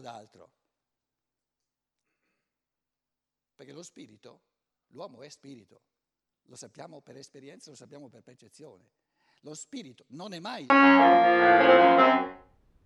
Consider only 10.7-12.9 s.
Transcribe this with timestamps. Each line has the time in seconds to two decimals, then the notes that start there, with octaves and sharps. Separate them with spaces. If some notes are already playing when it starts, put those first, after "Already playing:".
Already playing: C#4
10.81 F#2
10.99 F3 A#3
11.20 F3
11.39 A2
11.58 F3 C#4
11.68 C4
11.77 F#2 A#3
11.97 F#2 C4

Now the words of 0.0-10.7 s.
d'altro. Perché lo spirito, l'uomo è spirito, lo sappiamo per esperienza, lo sappiamo per percezione. Lo spirito non è mai